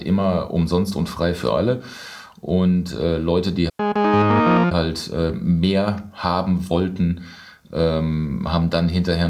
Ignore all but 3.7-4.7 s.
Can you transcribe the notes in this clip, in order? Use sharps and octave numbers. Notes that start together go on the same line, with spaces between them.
G#3
G#3
D#4
G#2
A#3
F3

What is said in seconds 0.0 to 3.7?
immer umsonst und frei für alle. Und äh, Leute, die